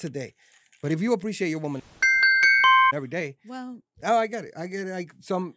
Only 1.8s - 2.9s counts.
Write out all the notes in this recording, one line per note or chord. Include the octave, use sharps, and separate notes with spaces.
G6 C7
G6
G6 C#7
C6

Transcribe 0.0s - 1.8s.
today. But if you appreciate your woman